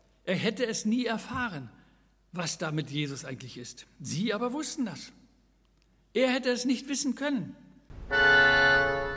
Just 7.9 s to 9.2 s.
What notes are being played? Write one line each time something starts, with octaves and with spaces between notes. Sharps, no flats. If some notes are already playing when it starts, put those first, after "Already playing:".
C#3 B3 F4 A4 F#6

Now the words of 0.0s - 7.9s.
Er hätte es nie erfahren, was da mit Jesus eigentlich ist. Sie aber wussten das. Er hätte es nicht wissen können.